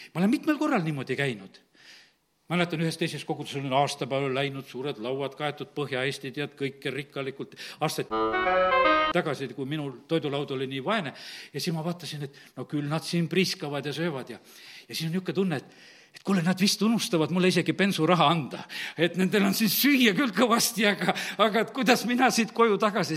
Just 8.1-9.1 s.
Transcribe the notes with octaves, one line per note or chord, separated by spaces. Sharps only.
A2
F#4
F#3
C5
D#4